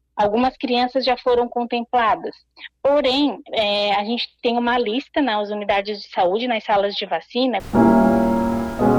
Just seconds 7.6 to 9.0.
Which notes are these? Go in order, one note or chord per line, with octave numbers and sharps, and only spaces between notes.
A#2 G3 A#3 C#4 E4
B2 G#3 C#4